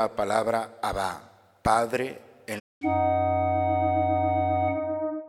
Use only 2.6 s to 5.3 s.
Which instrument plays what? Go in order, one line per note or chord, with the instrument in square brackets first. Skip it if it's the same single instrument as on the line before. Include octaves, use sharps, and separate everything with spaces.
[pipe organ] F#2 F#5 [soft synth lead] D#4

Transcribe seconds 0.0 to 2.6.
la palabra Abba, Padre, en